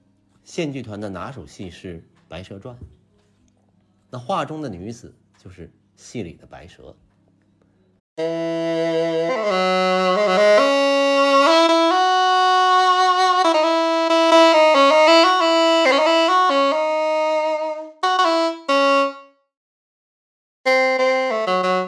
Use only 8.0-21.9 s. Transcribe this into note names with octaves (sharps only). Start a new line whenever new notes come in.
E3
C4
A3
G#3
F#3
G#3
F#3
G#3
C#4
E4
E4
F#4
E4
D#4
E4
E4
E4
D#4
C#4
D#4
E4
F#4
E4
C4
C#4
D#4
E4
F#4
C#4
D#4
F#4
F#4
E4
C#4
C4
C4
A3
F#3
F#3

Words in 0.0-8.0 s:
县剧团的拿手戏是《白蛇传》，那画中的女子就是。戏里的白蛇，